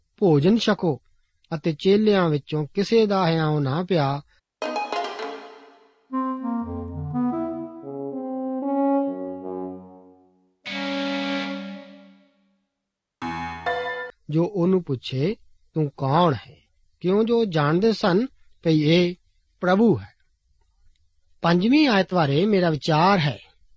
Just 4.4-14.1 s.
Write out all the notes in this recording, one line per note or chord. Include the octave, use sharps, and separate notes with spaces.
B3 D#4 D#5
G#5
G#3 F4
G4
C#3 A3
C4
A#3
F2
D3
B3
E4
C#3
C4
C#4
F#2
F#2
G3 A#3 B3 C#4
E2
B4 F5 B5 A6